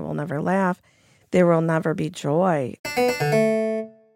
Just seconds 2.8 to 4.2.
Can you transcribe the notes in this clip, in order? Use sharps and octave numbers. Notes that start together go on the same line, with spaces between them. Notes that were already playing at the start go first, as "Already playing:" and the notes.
D4
B3
D4
D3
A3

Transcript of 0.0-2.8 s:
will never laugh. There will never be joy